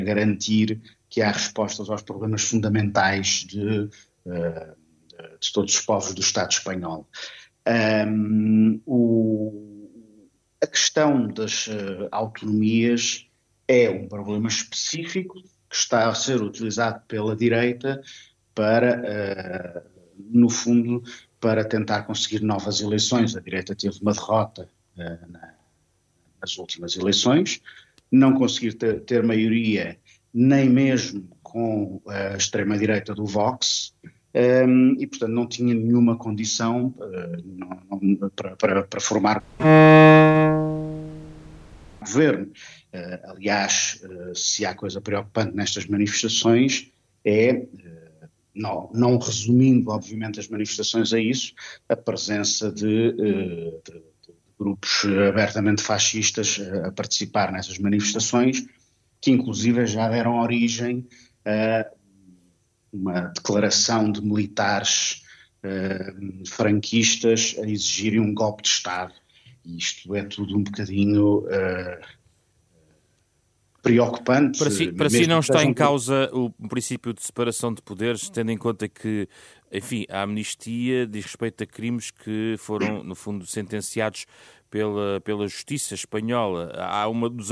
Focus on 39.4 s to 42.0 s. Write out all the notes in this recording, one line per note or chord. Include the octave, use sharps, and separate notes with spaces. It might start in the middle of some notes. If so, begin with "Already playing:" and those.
D#3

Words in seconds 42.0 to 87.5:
governo. Uh, aliás, uh, se há coisa preocupante nestas manifestações, é, não, não, resumindo, obviamente, as manifestações a isso, a presença de, de, de grupos abertamente fascistas a participar nessas manifestações, que inclusive já deram origem a uma declaração de militares uh, franquistas a exigirem um golpe de Estado. E isto é tudo um bocadinho uh, preocupante. Para si, para si não está em causa o princípio de separação de poderes, tendo em conta que, enfim, a amnistia diz respeito a crimes que foram, no fundo, sentenciados pela, pela justiça espanhola. Há um dos